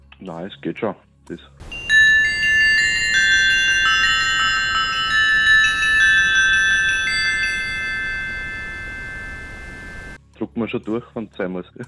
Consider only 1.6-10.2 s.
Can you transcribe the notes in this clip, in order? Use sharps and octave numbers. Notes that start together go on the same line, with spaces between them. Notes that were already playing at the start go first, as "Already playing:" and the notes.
F7
A6
A6
C7
F7
C7
A#6
A#6
G6
G6
F7
G6
E6
A#6
A#6
E6
E6
E6
E7
A6
A6
A6
E7
E7
G6
G6
G6
E7
G6
E7
C7
G6
E7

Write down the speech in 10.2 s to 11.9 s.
drucken wir schon durch, wenn es sein muss.